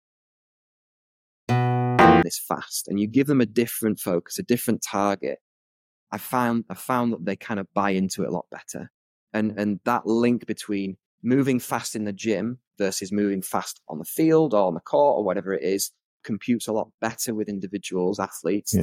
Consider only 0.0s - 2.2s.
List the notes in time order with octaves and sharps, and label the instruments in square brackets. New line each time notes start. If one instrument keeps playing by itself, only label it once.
[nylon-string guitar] B2
[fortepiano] F2 E3 [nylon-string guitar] A#3 C4 F#4